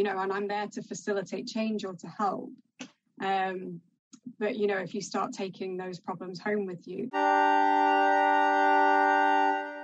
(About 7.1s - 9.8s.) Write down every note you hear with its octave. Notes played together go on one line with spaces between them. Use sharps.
D4 G4 A#5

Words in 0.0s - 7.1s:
know, and I'm there to facilitate change or to help. Um, but you know, if you start taking those problems home with you,